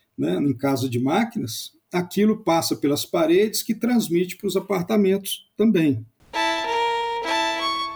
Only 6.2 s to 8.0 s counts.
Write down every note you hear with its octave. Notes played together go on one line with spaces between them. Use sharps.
E4 A5
A#4
E4 A5
C#6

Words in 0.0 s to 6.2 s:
né, em casa de máquinas, aquilo passa pelas paredes que transmite para os apartamentos também.